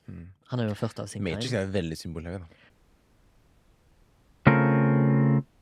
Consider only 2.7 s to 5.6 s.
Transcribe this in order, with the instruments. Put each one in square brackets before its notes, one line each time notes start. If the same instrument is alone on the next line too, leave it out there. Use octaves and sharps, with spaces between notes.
[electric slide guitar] C#3 A3 C4 F4 A#4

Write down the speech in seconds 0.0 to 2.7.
Han er jo den første av sin Matrix er veldig symbolheavy, da.